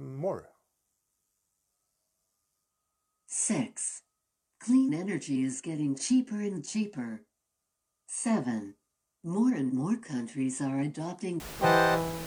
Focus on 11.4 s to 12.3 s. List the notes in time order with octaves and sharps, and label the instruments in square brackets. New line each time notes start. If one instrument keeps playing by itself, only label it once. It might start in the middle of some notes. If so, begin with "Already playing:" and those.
[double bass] E3 [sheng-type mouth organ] G4 C5 D#5 F#5 A5